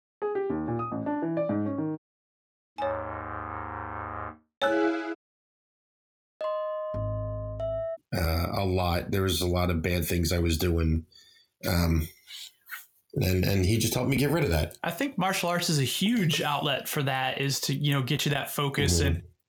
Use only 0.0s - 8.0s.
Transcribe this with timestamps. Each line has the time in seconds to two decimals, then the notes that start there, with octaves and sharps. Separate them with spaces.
0.22 G#4
0.35 G4
0.50 D#2
0.68 A#2
0.79 D#6
0.92 A1
1.06 D4
1.22 E3
1.37 D5
1.49 G#2
1.65 C#4
1.78 D#3
2.78 D#2 G#2 C#5 G#5
4.62 E4 G#4 C#5 F5 G#5 E6 F#6
6.41 D#5 C6
6.94 G#1
7.60 E5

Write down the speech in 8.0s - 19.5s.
uh, a lot. There was a lot of bad things I was doing. Um, and, and he just helped me get rid of that. I think martial arts is a huge outlet for that is to, you know, get you that focus mm-hmm. and,